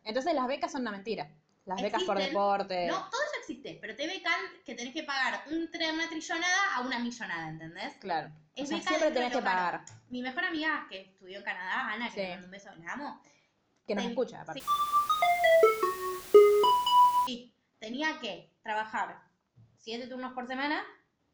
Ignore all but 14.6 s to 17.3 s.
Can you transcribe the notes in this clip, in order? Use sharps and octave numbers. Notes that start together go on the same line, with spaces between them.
D6
D#6
F5
E5
A4
F#4
G#4
B5
B5